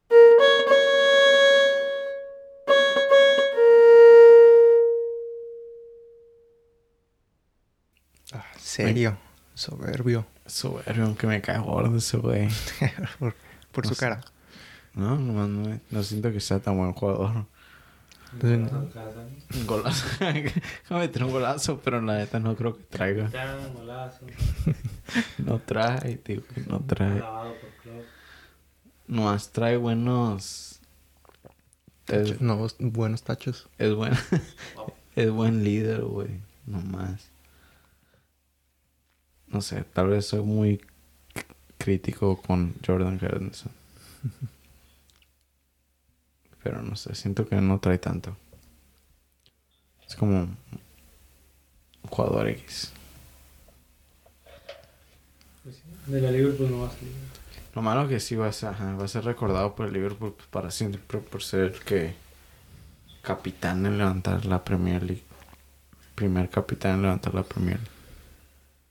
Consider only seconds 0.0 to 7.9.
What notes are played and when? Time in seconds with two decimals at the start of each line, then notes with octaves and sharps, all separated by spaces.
0.11 A#4
0.40 C#5
0.69 C#5
2.68 C#5
3.11 C#5
3.54 A#4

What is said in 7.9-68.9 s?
Ah, serio. Soberbio. Soberbio, aunque me cae gordo ese güey. por No su sé. cara. No, nomás no, me- no siento que sea tan buen jugador. Un golazo. Me meter un golazo, pero la neta no creo que traiga. No trae, tío. que No trae. Club. Nomás trae buenos. Es, no, buenos tachos. es buen. Es buen líder, güey. Nomás. No sé, tal vez soy muy crítico con Jordan Henderson. Pero no sé, siento que no trae tanto. Es como un jugador X. Pues sí. De la Liverpool no va a salir. Lo malo que sí va a ser, ajá, va a ser recordado por el Liverpool para siempre por ser el que capitán en levantar la Premier League. Primer capitán en levantar la Premier League.